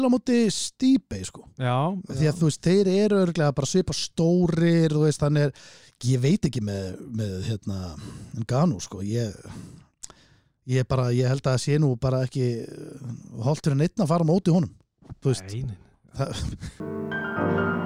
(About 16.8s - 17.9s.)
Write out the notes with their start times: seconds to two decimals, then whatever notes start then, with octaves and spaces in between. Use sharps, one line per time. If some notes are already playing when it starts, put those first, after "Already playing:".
Already playing: G2 D#3 A3
17.12 G6
17.24 F6
17.36 G1 G2 F3 A#3 D4 D#6
17.58 F6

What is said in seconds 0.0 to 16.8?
á móti Stíbei sko. Já, því að þú veist, þeir eru örglega bara svipa stórir, þú veist, hann er ég veit ekki með, með hérna, Ganu, sko. Ég, ég bara, ég held að það sé nú bara ekki holtur en einn að fara móti honum þú veist, Nei, það,